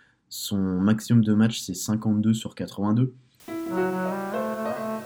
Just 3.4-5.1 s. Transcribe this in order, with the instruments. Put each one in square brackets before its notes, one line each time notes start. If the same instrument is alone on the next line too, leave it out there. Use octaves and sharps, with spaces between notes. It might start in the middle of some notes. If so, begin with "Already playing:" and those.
[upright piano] E4
[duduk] F#3 [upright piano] E4
[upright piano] F#4
[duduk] F#3
[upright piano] D#5
[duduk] G3
[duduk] A3 [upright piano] C5
[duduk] A3
[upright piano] D#5
[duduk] B3
[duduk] A3 [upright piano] E5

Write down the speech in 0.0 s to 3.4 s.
son maximum de matchs, c'est 52 sur 82.